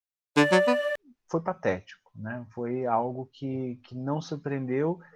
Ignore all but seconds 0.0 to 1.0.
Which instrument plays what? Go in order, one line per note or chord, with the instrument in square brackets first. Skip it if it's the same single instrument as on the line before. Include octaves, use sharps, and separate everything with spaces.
[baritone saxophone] D3 [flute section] D5
[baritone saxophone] F#3
B3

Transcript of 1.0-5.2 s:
foi patético, né? Foi algo que, que não surpreendeu